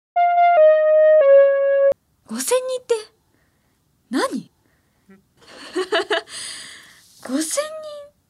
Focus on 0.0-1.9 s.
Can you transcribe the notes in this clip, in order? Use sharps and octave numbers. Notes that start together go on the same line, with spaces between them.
F5
F5
D#5
C#5